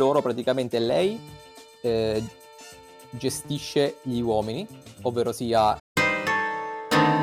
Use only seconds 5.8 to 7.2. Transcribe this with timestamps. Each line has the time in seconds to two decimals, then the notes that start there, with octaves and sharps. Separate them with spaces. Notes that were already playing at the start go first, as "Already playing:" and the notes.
5.97 G3 D#4 B4 C5
6.27 A4 C#5
6.91 D3 D#3 A3 B3 C4 D#4